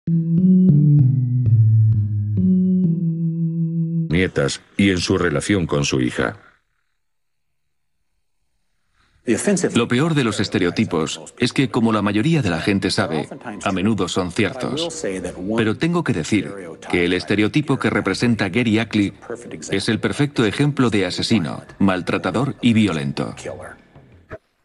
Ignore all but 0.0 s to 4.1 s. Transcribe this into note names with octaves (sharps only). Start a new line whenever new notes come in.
E3
F#3
D3
B2
A2
G#2
F#3
E3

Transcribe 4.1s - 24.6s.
nietas y en su relación con su hija. Lo peor de los estereotipos es que, como la mayoría de la gente sabe, a menudo son ciertos. Pero tengo que decir que el estereotipo que representa Gary Ackley es el perfecto ejemplo de asesino, maltratador y violento.